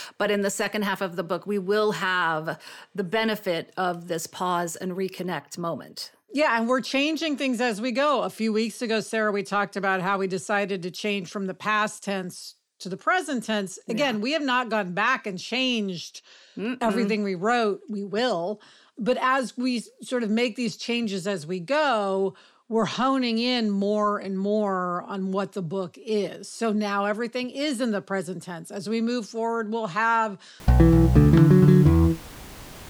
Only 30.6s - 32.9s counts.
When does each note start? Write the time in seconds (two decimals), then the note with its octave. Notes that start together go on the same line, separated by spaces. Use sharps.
30.68 B1
30.80 E3
30.92 B1
31.15 D2 D3
31.33 E3
31.39 D3
31.51 F#3
31.62 D3
31.68 F#3
31.85 E2 E3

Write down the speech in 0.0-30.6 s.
But in the second half of the book, we will have the benefit of this pause and reconnect moment. Yeah, and we're changing things as we go. A few weeks ago, Sarah, we talked about how we decided to change from the past tense to the present tense. Again, yeah. we have not gone back and changed Mm-mm. everything we wrote. We will. But as we sort of make these changes as we go, we're honing in more and more on what the book is. So now everything is in the present tense. As we move forward, we'll have